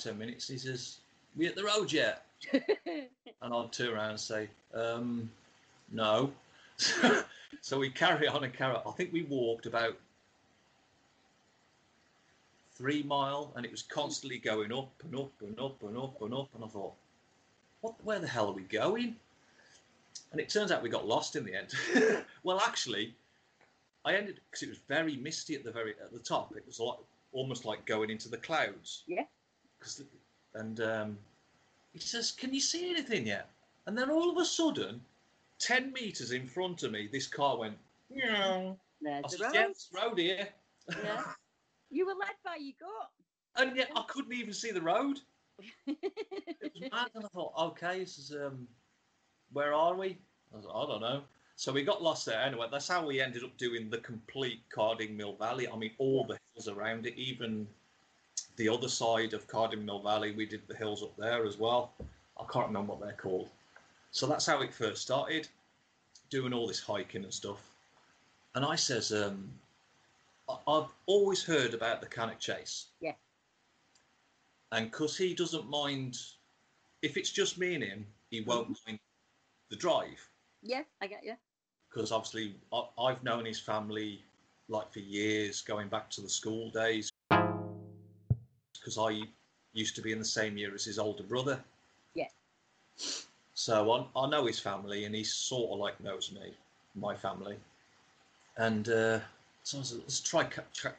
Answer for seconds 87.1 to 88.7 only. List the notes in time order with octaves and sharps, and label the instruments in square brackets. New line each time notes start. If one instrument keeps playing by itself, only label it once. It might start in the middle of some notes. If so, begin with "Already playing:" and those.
[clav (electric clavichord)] G#2 F3 E4 G#4 D#5 E5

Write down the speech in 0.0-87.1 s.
ten minutes. He says, "We at the road yet?" and I'd turn around and say, um, "No." so we carry on and carry on. I think we walked about three mile, and it was constantly going up and up and up and up and up. And I thought, "What? Where the hell are we going?" And it turns out we got lost in the end. well, actually, I ended because it was very misty at the very at the top. It was like almost like going into the clouds. Yeah. 'Cause- and um, he says, "Can you see anything yet?" And then all of a sudden, ten meters in front of me, this car went. Meow. I There's said, the road. "Yeah, it's the road here." Yeah. You were led by your gut. And yet I couldn't even see the road. It was mad. And I thought, okay, this is um, where are we? I, was I don't know. So we got lost there anyway. That's how we ended up doing the complete Carding Mill Valley. I mean, all the hills around it, even the other side of Carding Mill Valley, we did the hills up there as well. I can't remember what they're called. So that's how it first started, doing all this hiking and stuff. And I says, um, I- I've always heard about the Cannock Chase. Yeah. And because he doesn't mind, if it's just me and him, he won't mind the drive. Yeah, I get you. Because obviously, I, I've known his family like for years, going back to the school days,